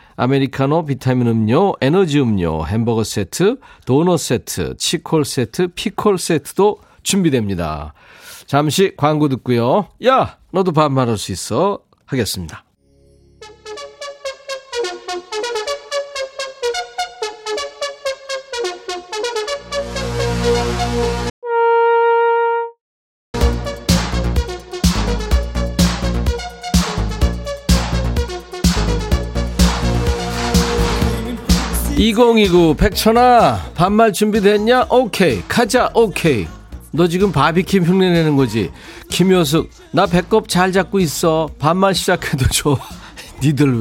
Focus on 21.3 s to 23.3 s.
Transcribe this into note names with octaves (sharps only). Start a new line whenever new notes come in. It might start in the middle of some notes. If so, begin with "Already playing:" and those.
A#4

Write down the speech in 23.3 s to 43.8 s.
2029 백천아 반말 준비됐냐? 오케이. 가자 오케이. 너 지금 바비킴 흉내내는 거지? 김효숙 나 배꼽 잘 잡고 있어. 반말 시작해도 좋아. 니들